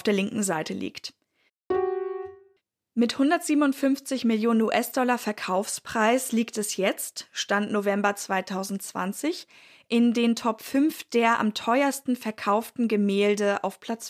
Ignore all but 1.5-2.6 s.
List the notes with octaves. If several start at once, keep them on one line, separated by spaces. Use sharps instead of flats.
F#4 G4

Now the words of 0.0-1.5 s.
der linken Seite liegt.